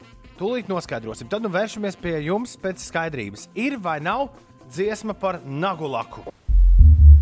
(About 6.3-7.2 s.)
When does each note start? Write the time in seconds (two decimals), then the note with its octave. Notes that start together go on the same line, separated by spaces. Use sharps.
6.49 F1
6.79 D#2
6.98 D2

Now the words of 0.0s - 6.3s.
Tūlīt noskaidrosim. Tad nu vēršamies pie jums pēc skaidrības. Ir vai nav dziesma par nagulaku?